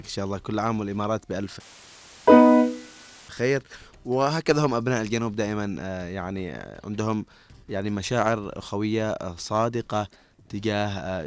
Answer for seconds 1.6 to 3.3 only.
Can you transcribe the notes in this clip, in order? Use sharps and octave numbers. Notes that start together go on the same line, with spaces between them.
B3 D#4 B4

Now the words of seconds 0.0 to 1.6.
إن شاء الله. كل عام والإمارات بألف